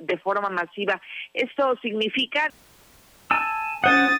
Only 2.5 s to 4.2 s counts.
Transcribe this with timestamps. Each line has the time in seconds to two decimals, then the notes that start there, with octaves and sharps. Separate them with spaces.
3.31 G#5 A5 E6
3.84 C#4 C5 F#5 D#6 A6